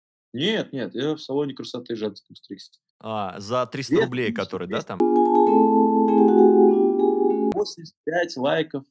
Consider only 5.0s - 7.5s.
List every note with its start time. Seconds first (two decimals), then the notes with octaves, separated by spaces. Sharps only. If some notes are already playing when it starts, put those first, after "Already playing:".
Already playing: B3 D4 F4 G#4 G#5
5.16 G#5
5.26 A5
5.35 G#4 G#5
5.47 A3 C4 E4 A4 A5
6.08 A3 C4 E4 G#4 G#5
6.18 G4 G5
6.28 F#4 F#5
6.38 G4 G5
6.69 B3 D4 F4
6.99 G#4 G#5
7.30 A3 C#4 F#4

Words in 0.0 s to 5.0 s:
Нет, нет, я в салоне красоты женском стригся. А, за 300 рублей, который, да, там?